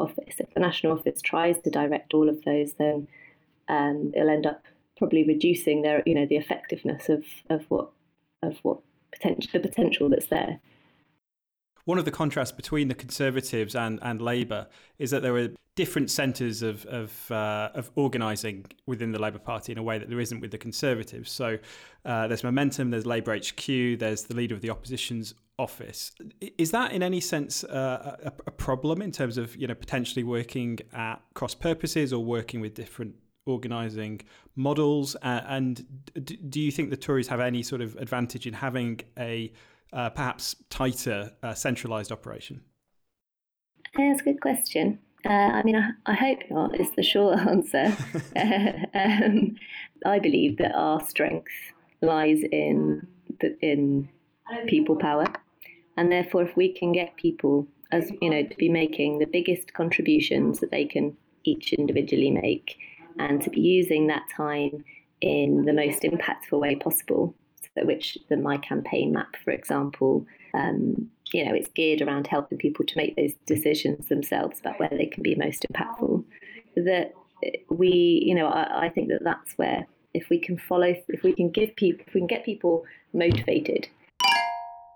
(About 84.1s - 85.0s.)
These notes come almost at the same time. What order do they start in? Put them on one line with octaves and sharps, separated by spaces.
B5 G5 A#5 G#6 F5